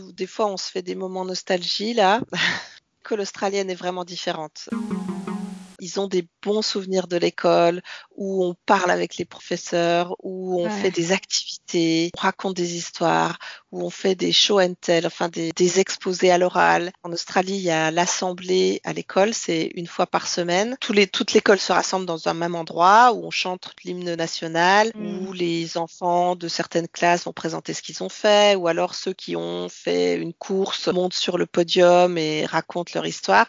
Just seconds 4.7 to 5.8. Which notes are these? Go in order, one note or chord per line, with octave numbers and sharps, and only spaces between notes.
G#3 A#3
F#3 G#3
F3 G3
F#3 G#3